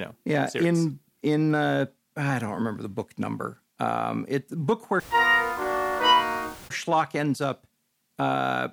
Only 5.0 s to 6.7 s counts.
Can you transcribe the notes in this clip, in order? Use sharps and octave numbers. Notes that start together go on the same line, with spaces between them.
B3 F4 A#4 A#5
A#3 D4 F#4
A#3 D#4 F#4 B4 B5